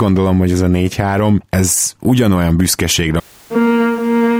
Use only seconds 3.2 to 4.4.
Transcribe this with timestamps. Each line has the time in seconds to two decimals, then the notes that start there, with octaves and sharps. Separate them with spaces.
3.52 A#3
3.98 A#3